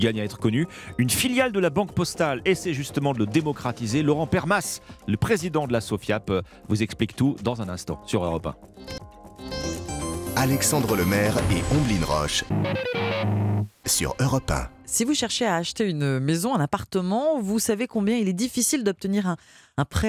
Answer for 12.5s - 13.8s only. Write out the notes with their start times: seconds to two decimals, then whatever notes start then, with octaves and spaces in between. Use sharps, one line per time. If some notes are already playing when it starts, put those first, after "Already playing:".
Already playing: G#2 D#3 F#3
12.65 C#5
12.75 C5
12.85 B4
12.94 G#2 D#3 F#3 A#4
13.11 C#5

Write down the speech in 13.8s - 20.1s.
sur Europe 1. Si vous cherchez à acheter une maison, un appartement, vous savez combien il est difficile d'obtenir un, un prêt